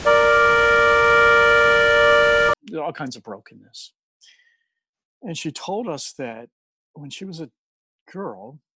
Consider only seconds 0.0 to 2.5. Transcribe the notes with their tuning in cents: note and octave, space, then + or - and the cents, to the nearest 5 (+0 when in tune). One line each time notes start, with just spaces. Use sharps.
A#4 +0 D5 +0